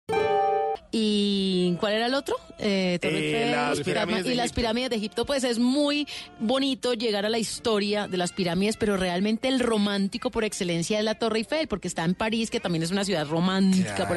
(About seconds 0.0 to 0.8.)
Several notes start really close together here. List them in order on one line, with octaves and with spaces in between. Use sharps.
A4 G5 G#4 D5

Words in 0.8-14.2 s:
¿y cuál era el otro? Eh, Torre Eh, las pirámides de y las Egipto. pirámides de Egipto, pues es muy bonito llegar a la historia de las pirámides, pero realmente el romántico por excelencia es la Torre Eiffel, porque está en París, que también es una ciudad romántica Claro, por